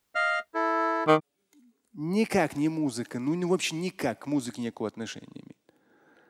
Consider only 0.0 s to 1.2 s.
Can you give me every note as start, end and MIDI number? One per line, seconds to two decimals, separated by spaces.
0.15 0.39 75
0.15 0.39 77
0.15 0.39 89
0.54 1.04 64
0.54 1.04 69
1.07 1.15 51
1.07 1.16 86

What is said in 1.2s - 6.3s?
Никак не музыка, ну вообще никак к музыке никакого отношения не имеет.